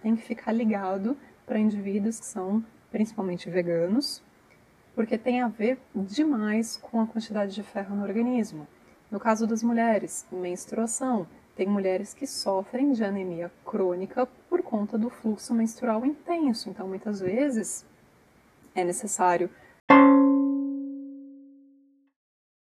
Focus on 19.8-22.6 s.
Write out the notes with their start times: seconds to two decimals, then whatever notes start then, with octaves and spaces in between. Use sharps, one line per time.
19.90 C#4 C5 A5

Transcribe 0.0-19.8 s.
tem que ficar ligado para indivíduos que são principalmente veganos, porque tem a ver demais com a quantidade de ferro no organismo. No caso das mulheres, menstruação, tem mulheres que sofrem de anemia crônica por conta do fluxo menstrual intenso, então muitas vezes é necessário